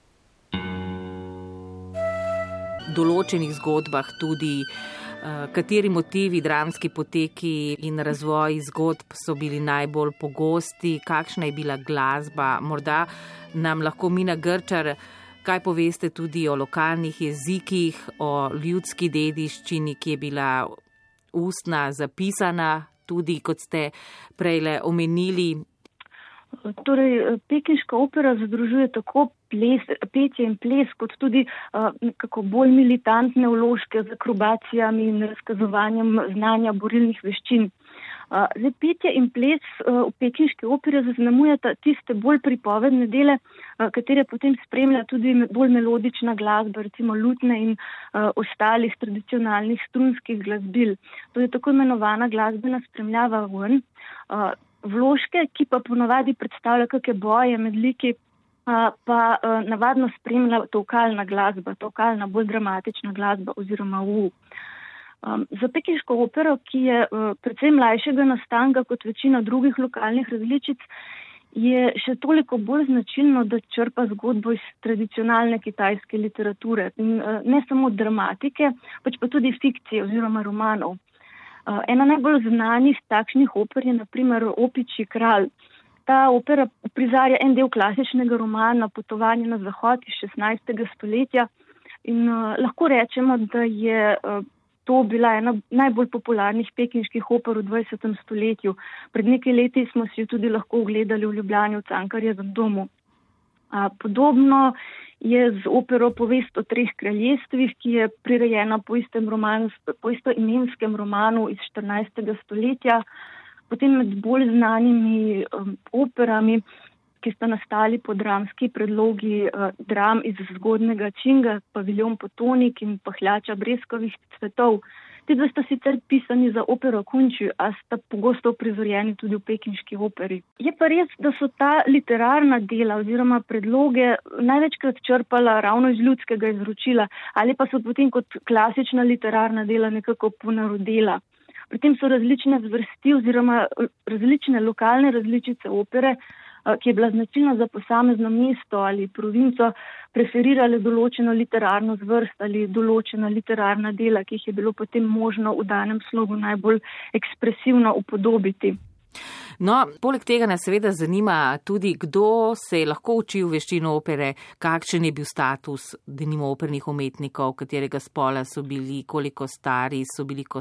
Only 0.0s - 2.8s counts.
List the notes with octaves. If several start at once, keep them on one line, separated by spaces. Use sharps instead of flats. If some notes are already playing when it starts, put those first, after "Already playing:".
F#2
E5